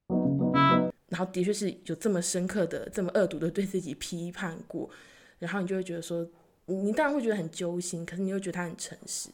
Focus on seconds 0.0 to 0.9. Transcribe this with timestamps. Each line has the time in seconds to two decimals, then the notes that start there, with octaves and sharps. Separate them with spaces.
0.10 F#3 B3 D#4
0.25 C#3
0.39 F#3 B3 D#4
0.54 C#3 E4
0.69 F#3 B3 D#4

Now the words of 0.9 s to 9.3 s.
然后的确是有这么深刻的、这么恶毒的对自己批判过，然后你就会觉得说，你当然会觉得很揪心，可是你又觉得他很诚实。